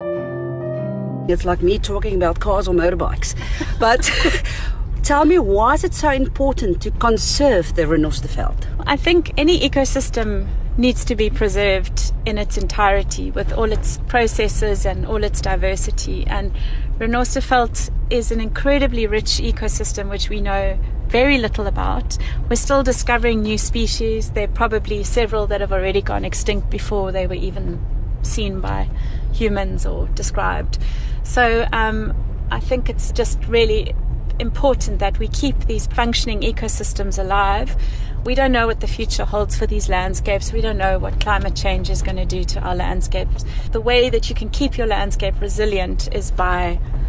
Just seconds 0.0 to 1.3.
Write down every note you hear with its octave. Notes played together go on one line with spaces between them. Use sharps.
F2 D5
C3 F3
F2
C3 F3
C3 D#5
D#3 G3 C4
C3
D#3 G3 C4